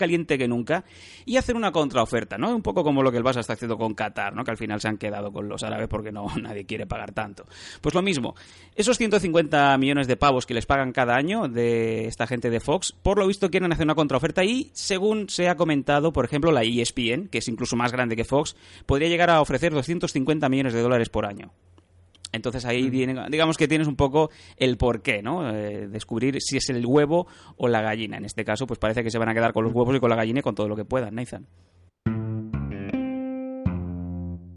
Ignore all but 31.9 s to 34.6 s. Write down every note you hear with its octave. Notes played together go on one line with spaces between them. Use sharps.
A2
C#2
G2
C4
F2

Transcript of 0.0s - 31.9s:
caliente que nunca y hacer una contraoferta, ¿no? Un poco como lo que el Barça está haciendo con Qatar, ¿no? Que al final se han quedado con los árabes porque no nadie quiere pagar tanto. Pues lo mismo, esos 150 millones de pavos que les pagan cada año de esta gente de Fox, por lo visto quieren hacer una contraoferta y según se ha comentado, por ejemplo, la ESPN, que es incluso más grande que Fox, podría llegar a ofrecer 250 millones de dólares por año. Entonces ahí viene, digamos que tienes un poco el porqué, ¿no? Eh, descubrir si es el huevo o la gallina. En este caso, pues parece que se van a quedar con los huevos y con la gallina y con todo lo que puedan, Nathan.